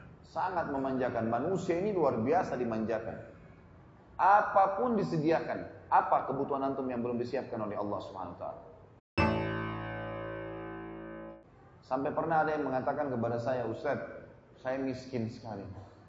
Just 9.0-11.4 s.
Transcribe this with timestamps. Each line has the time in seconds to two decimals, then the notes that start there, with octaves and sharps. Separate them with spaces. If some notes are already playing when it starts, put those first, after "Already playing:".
9.18 A1 A3 D4 E7